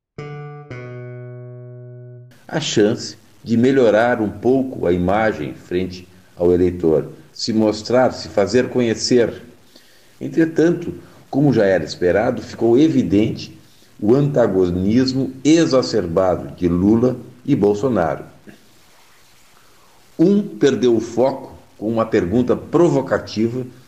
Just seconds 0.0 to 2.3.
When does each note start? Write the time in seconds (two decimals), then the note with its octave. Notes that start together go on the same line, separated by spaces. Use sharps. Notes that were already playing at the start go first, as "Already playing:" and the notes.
0.18 D3
0.70 B2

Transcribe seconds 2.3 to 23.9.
a chance de melhorar um pouco a imagem frente ao eleitor, se mostrar, se fazer conhecer. Entretanto, como já era esperado, ficou evidente o antagonismo exacerbado de Lula e Bolsonaro. Um perdeu o foco com uma pergunta provocativa